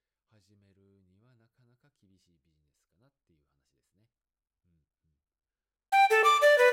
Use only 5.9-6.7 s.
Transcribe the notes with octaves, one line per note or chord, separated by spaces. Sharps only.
G5
A4
D6
D5
B4